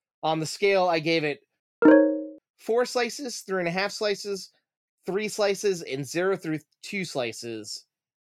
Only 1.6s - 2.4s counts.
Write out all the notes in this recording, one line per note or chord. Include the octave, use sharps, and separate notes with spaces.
D#4 A#4 C5 C#5